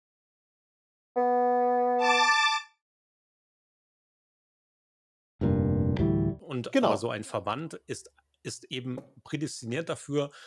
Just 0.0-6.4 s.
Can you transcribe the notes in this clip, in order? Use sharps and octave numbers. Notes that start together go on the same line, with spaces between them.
B3
A5 D6 A6
F1 G2 A#2
D2 A2 E3 G3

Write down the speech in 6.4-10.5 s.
Und genau. so ein Verband ist, ist eben prädestiniert dafür,